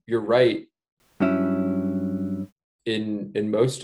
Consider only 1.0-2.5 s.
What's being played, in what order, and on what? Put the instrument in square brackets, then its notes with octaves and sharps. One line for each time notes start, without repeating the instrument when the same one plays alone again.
[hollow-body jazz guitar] G2 F#3 C#4 E4